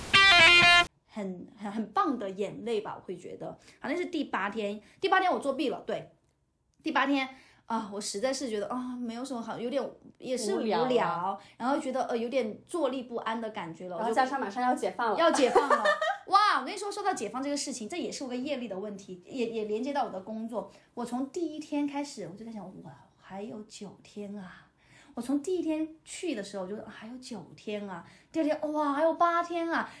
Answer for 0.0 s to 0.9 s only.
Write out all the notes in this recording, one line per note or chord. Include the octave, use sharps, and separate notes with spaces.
G4
F4
E4
F4
F4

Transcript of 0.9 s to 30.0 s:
很很很棒的眼泪吧，我会觉得。好，那是第八天，第八天我作弊了，对，第八天。啊，我实在是觉得啊，没有什么好，有点也是无无聊聊，然后觉得呃有点坐立不安的感觉了，然后加上马上要解放了，要解放了。哇，我跟你说，说到解放这个事情，这也是我个业力的问题，也也连接到我的工作。我从第一天开始，我就在想，哇，还有九天啊！我从第一天去的时候，我就说还有九天啊，第二天哇还有八天啊。